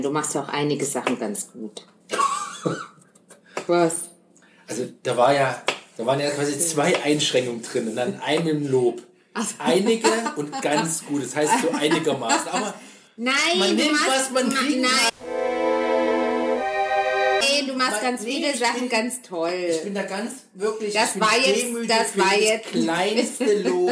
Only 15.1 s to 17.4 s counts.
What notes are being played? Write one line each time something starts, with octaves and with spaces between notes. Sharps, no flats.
B3 E4 A4 C5
G4 C5 D#5 G5